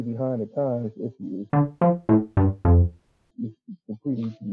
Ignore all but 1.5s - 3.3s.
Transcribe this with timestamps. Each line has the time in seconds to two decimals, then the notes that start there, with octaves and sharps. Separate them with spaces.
1.53 D3
1.81 F3
2.09 A2
2.37 G2
2.65 F2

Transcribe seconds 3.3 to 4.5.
if you completely